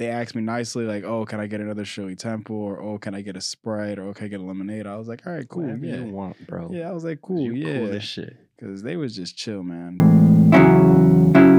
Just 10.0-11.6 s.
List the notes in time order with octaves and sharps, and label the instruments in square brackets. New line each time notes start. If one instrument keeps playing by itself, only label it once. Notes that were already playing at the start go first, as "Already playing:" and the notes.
Already playing: [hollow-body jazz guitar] A2 E3 G#3 C4
E2 C#3 F#3 C#4 E4
C#3 F#3 C#4 E4